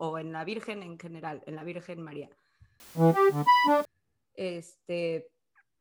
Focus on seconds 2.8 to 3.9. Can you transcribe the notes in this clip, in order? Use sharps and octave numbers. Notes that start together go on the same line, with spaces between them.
E3
G4
D3
B5
D4